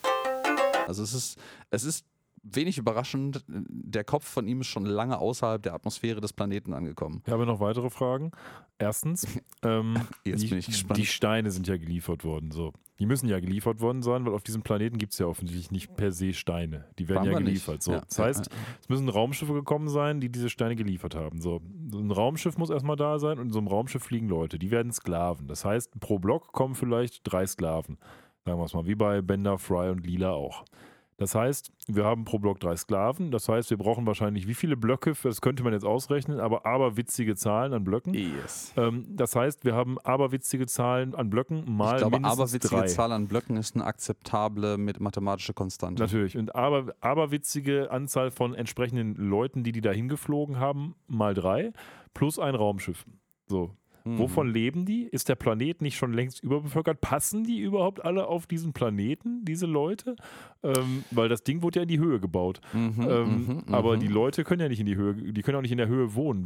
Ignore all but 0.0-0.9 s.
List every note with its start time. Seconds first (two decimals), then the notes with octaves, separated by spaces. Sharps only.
0.04 G4 A4 C5
0.25 C4
0.44 D4 F4 A4
0.57 C4 C5 C#5
0.73 E3 G3 G#3 C4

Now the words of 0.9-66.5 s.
Also es ist, es ist wenig überraschend. Der Kopf von ihm ist schon lange außerhalb der Atmosphäre des Planeten angekommen. Ich habe noch weitere Fragen. Erstens, ähm, Jetzt die, bin ich gespannt. die Steine sind ja geliefert worden. So. Die müssen ja geliefert worden sein, weil auf diesem Planeten gibt es ja offensichtlich nicht per se Steine. Die werden Waren ja geliefert. So. Ja, das ja, heißt, es müssen Raumschiffe gekommen sein, die diese Steine geliefert haben. So. so ein Raumschiff muss erstmal da sein und in so einem Raumschiff fliegen Leute. Die werden Sklaven. Das heißt, pro Block kommen vielleicht drei Sklaven. Sagen wir es mal, wie bei Bender, Fry und Lila auch. Das heißt, wir haben pro Block drei Sklaven. Das heißt, wir brauchen wahrscheinlich wie viele Blöcke, das könnte man jetzt ausrechnen, aber aberwitzige Zahlen an Blöcken. Yes. Ähm, das heißt, wir haben aberwitzige Zahlen an Blöcken mal Ich glaube, mindestens aberwitzige drei. Zahl an Blöcken ist eine akzeptable mit mathematische Konstante. Natürlich. Und aber, aberwitzige Anzahl von entsprechenden Leuten, die die da hingeflogen haben, mal drei, plus ein Raumschiff. So. Mhm. Wovon leben die? Ist der Planet nicht schon längst überbevölkert? Passen die überhaupt alle auf diesen Planeten, diese Leute? Ähm, weil das Ding wurde ja in die Höhe gebaut. Mhm, Ähm, mhm, aber mhm. die Leute können ja nicht in die Höhe, die können auch nicht in der Höhe wohnen.